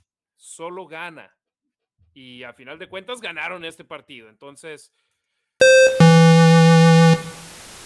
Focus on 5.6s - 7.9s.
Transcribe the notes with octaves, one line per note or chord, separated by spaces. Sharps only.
C5
E3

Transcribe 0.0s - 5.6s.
Solo gana. Y a final de cuentas ganaron este partido. Entonces,